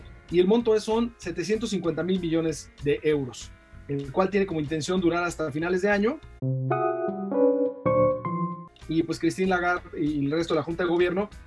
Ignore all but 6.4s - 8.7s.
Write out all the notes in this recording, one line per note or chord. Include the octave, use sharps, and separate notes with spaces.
C3
F4 F#4 G#4 E5 F#5 D#6
G3
C#4 D4 B4
D2 A#2 F#3 D4 C5 C#6
E3 F3 C6